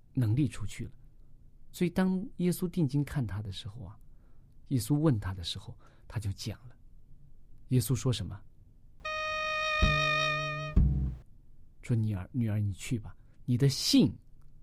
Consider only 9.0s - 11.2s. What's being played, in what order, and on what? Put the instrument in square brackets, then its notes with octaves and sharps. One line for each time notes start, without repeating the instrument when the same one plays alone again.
[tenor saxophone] D#5
[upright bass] D3
C2 D3